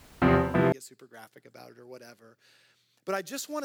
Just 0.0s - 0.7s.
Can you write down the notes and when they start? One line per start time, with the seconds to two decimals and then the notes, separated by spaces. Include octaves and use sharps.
0.22 E2 C3 F3 C4
0.54 C3 F3 B3 E4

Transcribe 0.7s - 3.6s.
get super graphic about it or whatever. But I just want